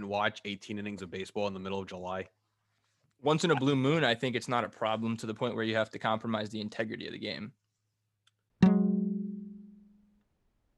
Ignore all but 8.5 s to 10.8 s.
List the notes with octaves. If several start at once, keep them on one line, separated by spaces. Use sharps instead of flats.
F#3 G#3